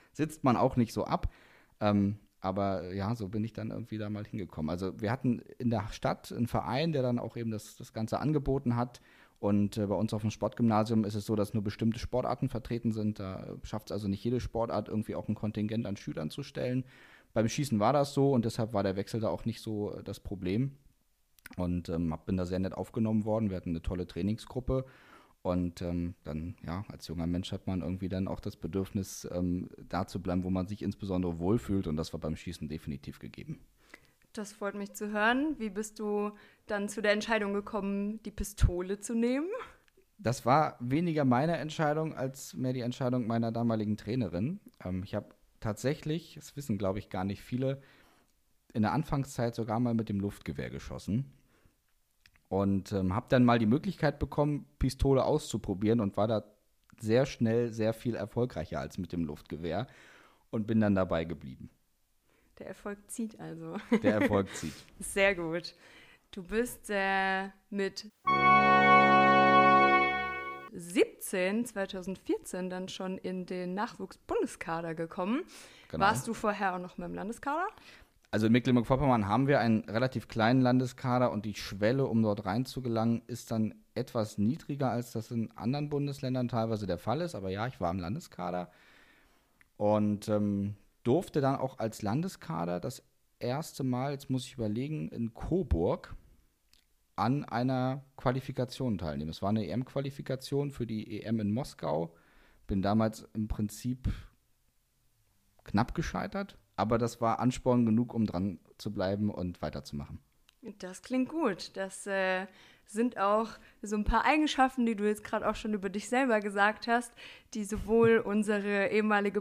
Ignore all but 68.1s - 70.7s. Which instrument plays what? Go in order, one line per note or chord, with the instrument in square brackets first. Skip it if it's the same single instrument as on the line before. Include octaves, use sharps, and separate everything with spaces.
[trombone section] C#2 [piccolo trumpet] F#4 [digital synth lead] C#6